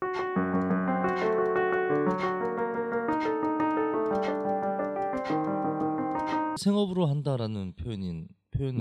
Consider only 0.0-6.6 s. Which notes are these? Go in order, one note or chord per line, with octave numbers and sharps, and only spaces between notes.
F#4
F#4
F#2
F#2
F#2
C4
F#4
A3
F#4
F#4
F#4
D3
F#3
F#4
A#3
A#3
A#3
A#3
D#4
A4
D#4
D#4
A4
A3
G3
D4
G3
G3
D4
G4
C4
D#3
G3
D#3
D#3
C4
D#4
D#4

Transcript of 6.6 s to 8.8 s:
생업으로 한다라는 표현인 표현은